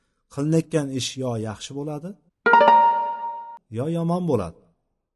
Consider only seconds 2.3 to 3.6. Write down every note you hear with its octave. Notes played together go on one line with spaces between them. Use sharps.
A#4
A#5
D5
A#5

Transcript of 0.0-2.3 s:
Qilinayotgan ish yo yaxshi bo'ladi